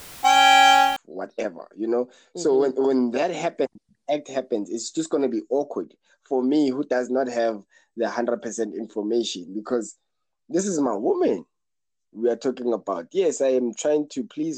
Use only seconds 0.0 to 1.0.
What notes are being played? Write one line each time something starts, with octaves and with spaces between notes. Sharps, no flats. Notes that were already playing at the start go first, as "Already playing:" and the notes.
C#4 G5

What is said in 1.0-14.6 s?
whatever, you know. So when when that happens, act happens, it's just gonna be awkward for me who does not have the hundred percent information because this is my woman we are talking about. Yes, I am trying to please